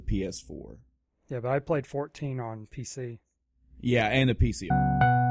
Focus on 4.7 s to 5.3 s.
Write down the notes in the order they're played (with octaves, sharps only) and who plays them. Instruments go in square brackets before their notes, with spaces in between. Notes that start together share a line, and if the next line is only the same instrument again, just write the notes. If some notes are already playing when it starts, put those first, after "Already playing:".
Already playing: [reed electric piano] C#2 C#3 F#3 B3 F#5
B2 B3 F#5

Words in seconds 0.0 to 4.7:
PS4. Yeah, but I played 14 on PC. Yeah, and the PC